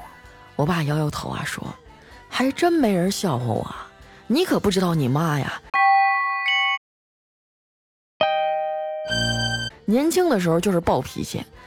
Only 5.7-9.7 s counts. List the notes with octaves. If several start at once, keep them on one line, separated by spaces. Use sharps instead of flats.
G5 C#6 B6
C#7 F#7
D#5 G5
A#1 G6